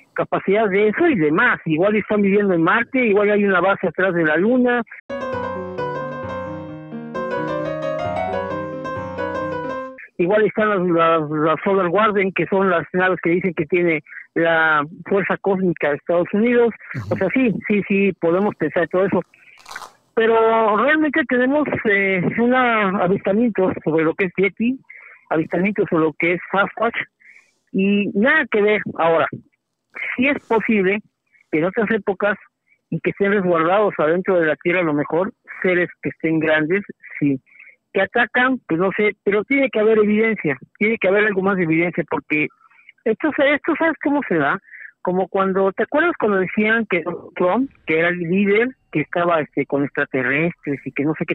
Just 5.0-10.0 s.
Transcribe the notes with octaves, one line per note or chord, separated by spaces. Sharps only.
B3 C#5
C5
F#2 B4
C5
F#3
D3 B4
C5
B3
C5
F#2
C5
D#3
D#3
A#3
F#3 C5
B4 C#5
D#3
C5 D5
D#3
C#5 D#5
C4 C#5 D#5
D#5 F5
F#2
E5 F#5
G3
B4 C#5
D#3 C5
C4
C5
F#2
D#4 B4 C#5
C5
D#3
B4
C4
C5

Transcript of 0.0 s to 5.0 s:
capacidad de eso y demás. Igual están viviendo en Marte, igual hay una base atrás de la Luna,